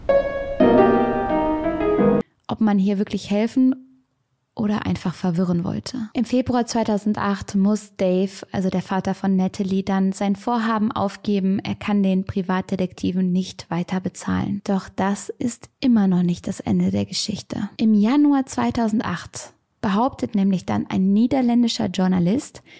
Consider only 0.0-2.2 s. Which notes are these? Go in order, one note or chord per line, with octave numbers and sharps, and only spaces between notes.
C#5
B2 A#3 D#5
G4
D#4
E4
G#4
D#3 G#3 B3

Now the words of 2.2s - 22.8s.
ob man hier wirklich helfen oder einfach verwirren wollte. Im Februar 2008 muss Dave, also der Vater von Natalie, dann sein Vorhaben aufgeben, er kann den Privatdetektiven nicht weiter bezahlen. Doch das ist immer noch nicht das Ende der Geschichte. Im Januar 2008 behauptet nämlich dann ein niederländischer Journalist,